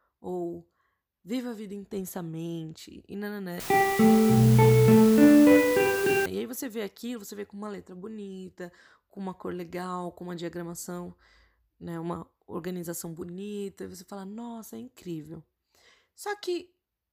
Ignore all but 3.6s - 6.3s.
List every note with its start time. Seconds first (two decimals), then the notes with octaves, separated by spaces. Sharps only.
3.70 G4
3.99 A3
4.29 B1
4.59 A4
4.88 A3
5.18 D4
5.47 B4
5.76 G4
6.06 G4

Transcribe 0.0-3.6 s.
ou viva a vida intensamente e nananã.